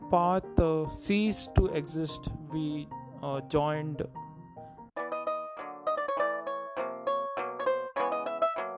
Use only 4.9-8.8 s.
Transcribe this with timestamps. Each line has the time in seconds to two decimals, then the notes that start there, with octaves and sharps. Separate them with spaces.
4.96 E3 G#3 B3 D5
5.12 D#5
5.27 D#5
5.57 D3 F#3 A#3
5.87 D#5
5.97 D5
6.08 C#5
6.17 E3 A3 D5
6.47 C#5
6.77 C3 F3 A#3
7.07 C#5
7.37 B2 F#3 A#3
7.59 C#5
7.66 C5
7.96 C#3 E3 G#3 B3 C#5
8.12 D#5
8.26 E5
8.42 E5
8.56 B2 F#3 A#3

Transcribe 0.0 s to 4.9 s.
path uh, ceased to exist we uh, joined.